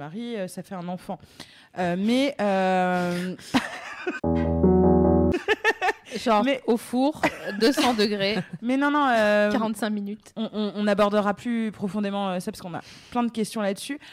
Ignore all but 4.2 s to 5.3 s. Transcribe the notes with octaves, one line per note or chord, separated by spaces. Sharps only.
E2
E2
F#3
E2
E2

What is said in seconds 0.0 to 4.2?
marie, euh, ça fait un enfant. Euh, mais euh,